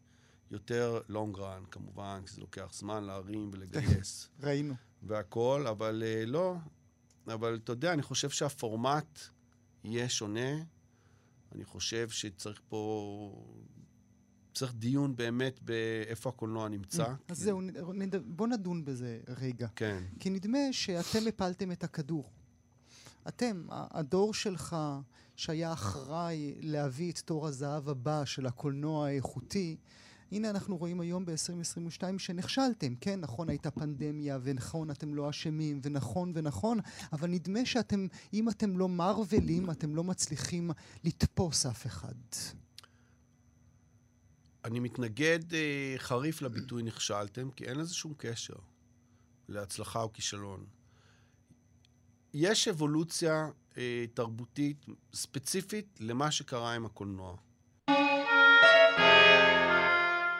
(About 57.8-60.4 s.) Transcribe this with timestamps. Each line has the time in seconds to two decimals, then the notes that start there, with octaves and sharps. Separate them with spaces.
57.88 C#4
58.26 A#4
58.62 C#5 E5
58.97 F2 C3 G#4
59.69 F4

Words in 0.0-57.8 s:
יותר long run, כמובן, כי זה לוקח זמן להרים ולגייס ראינו. והכול, אבל uh, לא. אבל אתה יודע, אני חושב שהפורמט יהיה שונה. אני חושב שצריך פה... צריך דיון באמת באיפה הקולנוע נמצא. אז כי- זהו, בוא נדון בזה רגע. כן. כי נדמה שאתם הפלתם את הכדור. אתם, הדור שלך, שהיה אחראי להביא את תור הזהב הבא של הקולנוע האיכותי, הנה אנחנו רואים היום ב-2022 שנכשלתם. כן, נכון, הייתה פנדמיה, ונכון, אתם לא אשמים, ונכון ונכון, אבל נדמה שאתם, אם אתם לא מרווילים, אתם לא מצליחים לתפוס אף אחד. אני מתנגד אה, חריף לביטוי נכשלתם, כי אין לזה שום קשר להצלחה או כישלון. יש אבולוציה אה, תרבותית ספציפית למה שקרה עם הקולנוע.